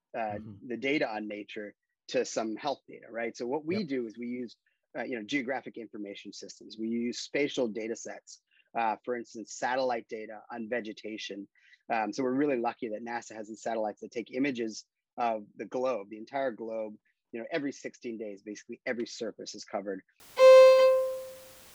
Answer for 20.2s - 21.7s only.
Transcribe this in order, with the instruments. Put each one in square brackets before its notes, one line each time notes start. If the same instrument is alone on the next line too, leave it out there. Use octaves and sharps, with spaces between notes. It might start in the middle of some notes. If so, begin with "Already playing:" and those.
[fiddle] C5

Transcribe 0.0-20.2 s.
uh, mm-hmm. the data on nature to some health data, right? So what we yep. do is we use uh, you know geographic information systems. We use spatial data sets. Uh, for instance, satellite data on vegetation. Um, so we're really lucky that NASA has these satellites that take images of the globe, the entire globe. You know, every 16 days, basically every surface is covered,